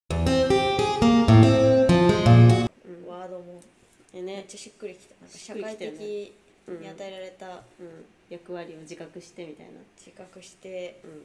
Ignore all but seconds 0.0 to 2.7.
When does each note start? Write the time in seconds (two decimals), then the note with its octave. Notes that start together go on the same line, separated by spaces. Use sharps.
0.10 E2
0.27 C4
0.50 G4
0.79 G#4
1.02 A#3
1.28 A2
1.43 C4
1.89 F3
2.09 G#3
2.26 A#2
2.49 F#4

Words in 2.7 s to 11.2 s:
うん。ワードもめっちゃしっくりきた。なんか社会的うんに与えられたうん、役割を自覚してみたいな、自覚して